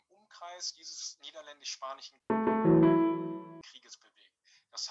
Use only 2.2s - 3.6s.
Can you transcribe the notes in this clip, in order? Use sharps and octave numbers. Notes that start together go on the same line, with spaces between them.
A3
A3
E3 F#3
E4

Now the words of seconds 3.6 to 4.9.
Krieges bewegt. Das